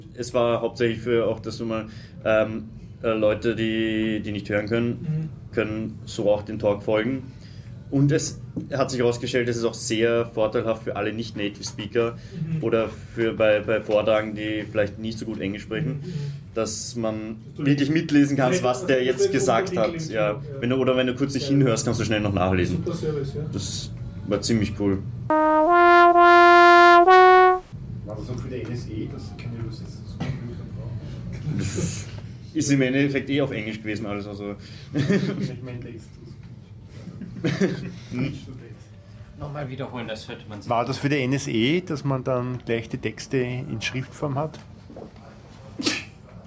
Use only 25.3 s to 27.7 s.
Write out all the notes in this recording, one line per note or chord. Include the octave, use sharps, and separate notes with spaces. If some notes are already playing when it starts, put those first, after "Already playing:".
Already playing: D#4
F4
F4
F#4